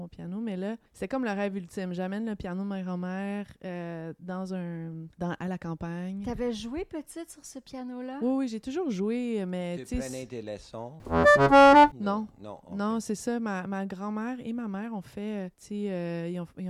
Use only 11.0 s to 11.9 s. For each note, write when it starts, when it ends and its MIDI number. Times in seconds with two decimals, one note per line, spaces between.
11.07 11.23 40
11.25 11.35 74
11.37 11.46 49
11.51 11.72 61
11.73 11.83 62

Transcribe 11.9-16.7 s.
Non. Non, non c'est ça. Ma, ma grand-mère et ma mère ont fait, euh, tu sais, euh, ils, ont, ils,